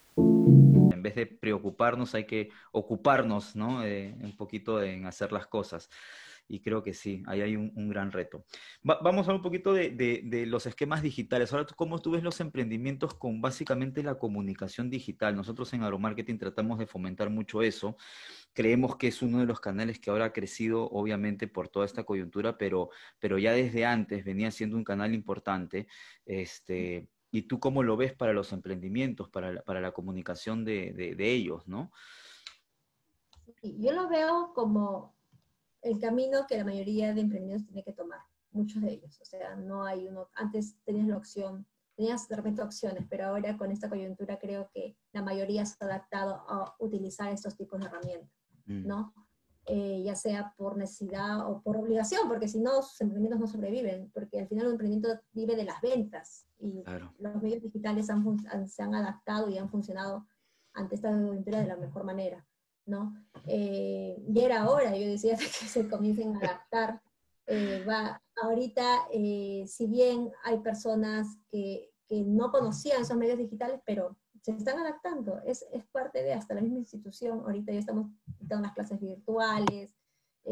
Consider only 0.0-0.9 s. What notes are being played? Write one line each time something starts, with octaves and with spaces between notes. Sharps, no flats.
E3 A3 C#4 F4
C#3 E3 G3 A#3
F#3 A3 D4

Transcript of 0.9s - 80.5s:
En vez de preocuparnos, hay que ocuparnos, ¿no? un poquito en hacer las cosas y creo que sí, ahí hay un, gran reto. vamos a hablar un poquito de, los esquemas digitales. Ahora, ¿cómo tú ves los emprendimientos con básicamente la comunicación digital? Nosotros en Agromarketing tratamos de fomentar mucho eso. Creemos que es uno de los canales que ahora ha crecido, obviamente, por toda esta coyuntura, pero, pero ya desde antes venía siendo un canal importante. Este, ¿Y tú cómo lo ves para los emprendimientos, para la, para la comunicación de, de ellos, no? Yo lo veo como el camino que la mayoría de emprendedores tiene que tomar, muchos de ellos. O sea, no hay uno, antes tenías la opción, tenías de repente opciones, pero ahora con esta coyuntura creo que la mayoría se ha adaptado a utilizar estos tipos de herramientas, mm. ¿no? Eh, ya sea por necesidad o por obligación, porque si no, sus emprendimientos no sobreviven, porque al final un emprendimiento vive de las ventas y los medios digitales se han adaptado y han funcionado ante esta coyuntura de la mejor manera. ¿no? Eh, y era hora, yo decía, que se comiencen a adaptar. Eh, va, ahorita, eh, si bien hay personas que, que, no conocían esos medios digitales, pero se están adaptando, es, es parte de hasta la misma institución, ahorita ya estamos dando las clases virtuales,